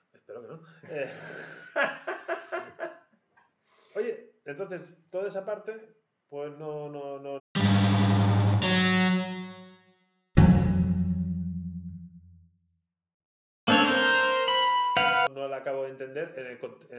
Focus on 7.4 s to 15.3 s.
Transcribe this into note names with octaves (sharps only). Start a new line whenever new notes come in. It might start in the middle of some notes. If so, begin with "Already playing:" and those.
G#2 G3
F#3
F2 E3 F#3
A#3 C4 D4 A4 C#5
A#4 C5
B5
B4 F5 F#5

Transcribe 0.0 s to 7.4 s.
espero que no. Eh, Oye, entonces, toda esa parte, pues no, no, no,